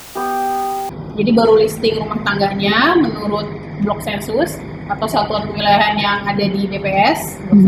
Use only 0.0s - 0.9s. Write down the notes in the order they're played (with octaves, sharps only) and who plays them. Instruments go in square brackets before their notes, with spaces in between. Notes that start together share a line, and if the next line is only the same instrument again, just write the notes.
[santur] B3 G4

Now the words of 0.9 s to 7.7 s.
Jadi baru listing rumah tangganya menurut blok sensus atau satuan kewilayahan yang ada di BPS blok mm -hmm.